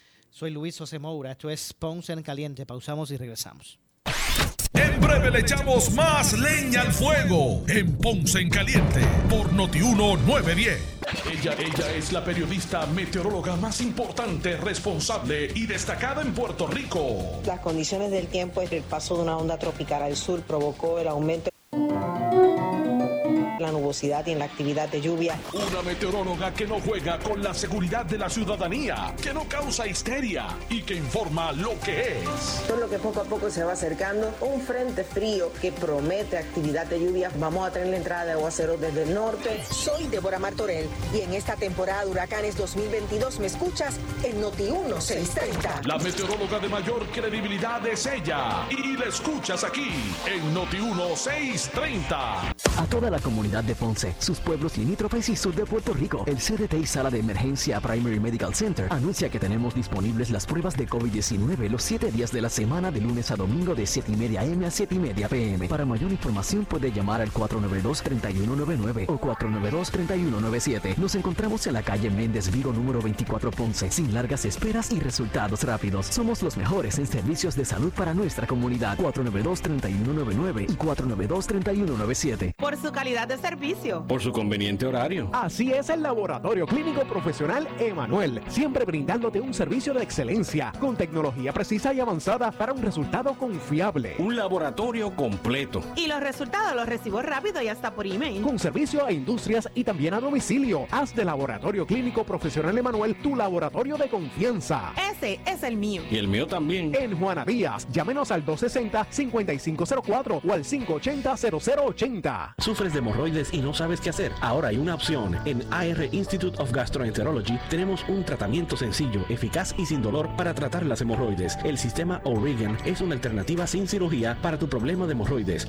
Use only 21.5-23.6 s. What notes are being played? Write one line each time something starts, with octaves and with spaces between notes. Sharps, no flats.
D4
G2
F3
A#2
F#4
E4
F#3
D#4
B3
D5
D#4
A3